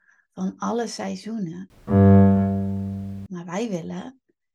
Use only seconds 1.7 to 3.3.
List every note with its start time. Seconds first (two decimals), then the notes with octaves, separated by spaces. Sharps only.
1.88 G2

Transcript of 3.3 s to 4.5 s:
Maar wij willen